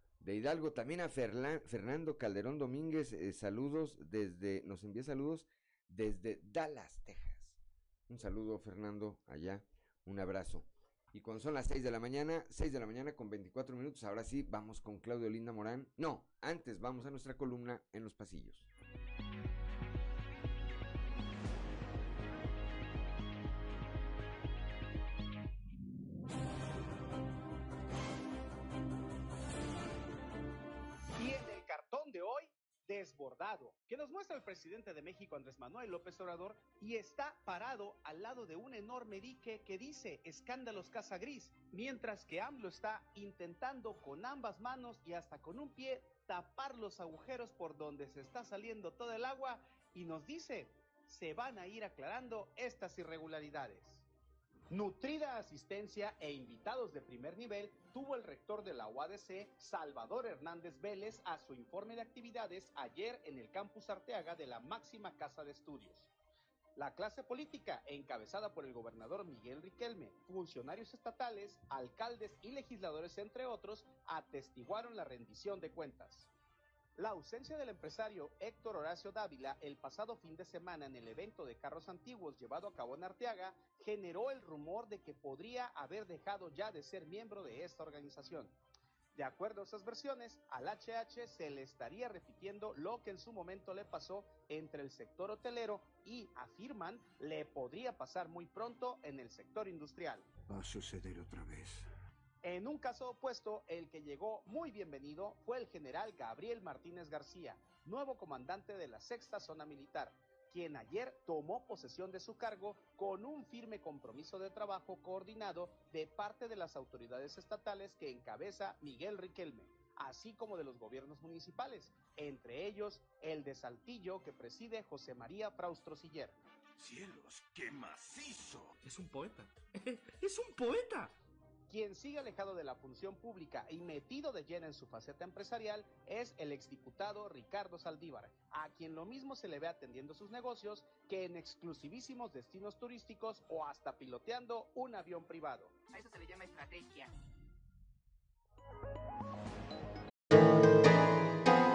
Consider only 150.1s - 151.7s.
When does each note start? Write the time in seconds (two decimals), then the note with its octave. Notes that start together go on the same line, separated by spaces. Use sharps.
150.31 A2 D#3 E3
150.63 C5
150.84 E3 G#4 B4 D5 A#5 C6
151.46 F3 B3 C4 G#4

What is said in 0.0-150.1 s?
de Hidalgo. También a Fernando Calderón Domínguez, eh, saludos desde, nos envía saludos desde Dallas, Texas. Un saludo, Fernando, allá. Un abrazo. Y cuando son las 6 de la mañana, 6 de la mañana con 24 minutos, ahora sí, vamos con Claudio Linda Morán. No, antes vamos a nuestra columna en los pasillos. Desbordado que nos muestra el presidente de México Andrés Manuel López Obrador y está parado al lado de un enorme dique que dice escándalos casa gris, mientras que AMLO está intentando con ambas manos y hasta con un pie tapar los agujeros por donde se está saliendo todo el agua y nos dice se van a ir aclarando estas irregularidades. Nutrida asistencia e invitados de primer nivel tuvo el rector de la UADC, Salvador Hernández Vélez, a su informe de actividades ayer en el campus Arteaga de la máxima casa de estudios. La clase política, encabezada por el gobernador Miguel Riquelme, funcionarios estatales, alcaldes y legisladores, entre otros, atestiguaron la rendición de cuentas. La ausencia del empresario Héctor Horacio Dávila el pasado fin de semana en el evento de carros antiguos llevado a cabo en Arteaga generó el rumor de que podría haber dejado ya de ser miembro de esta organización. De acuerdo a esas versiones, al HH se le estaría repitiendo lo que en su momento le pasó entre el sector hotelero y, afirman, le podría pasar muy pronto en el sector industrial. Va a suceder otra vez. En un caso opuesto, el que llegó muy bienvenido fue el general Gabriel Martínez García, nuevo comandante de la sexta zona militar, quien ayer tomó posesión de su cargo con un firme compromiso de trabajo coordinado de parte de las autoridades estatales que encabeza Miguel Riquelme, así como de los gobiernos municipales, entre ellos el de Saltillo que preside José María Fraustro Siller. ¡Cielos, qué macizo! Es un poeta. ¡Es un poeta! Quien sigue alejado de la función pública y metido de lleno en su faceta empresarial es el exdiputado Ricardo Saldívar, a quien lo mismo se le ve atendiendo sus negocios que en exclusivísimos destinos turísticos o hasta piloteando un avión privado. A eso se le llama estrategia.